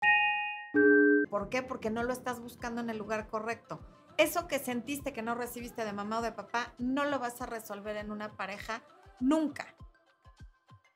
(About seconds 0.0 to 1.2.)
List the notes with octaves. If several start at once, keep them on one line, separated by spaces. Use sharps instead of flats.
G#5 A#6 D#7 F7
D4 G#4 G6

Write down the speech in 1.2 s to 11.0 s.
¿Por qué? Porque no lo estás buscando en el lugar correcto. Eso que sentiste que no recibiste de mamá o de papá, no lo vas a resolver en una pareja nunca.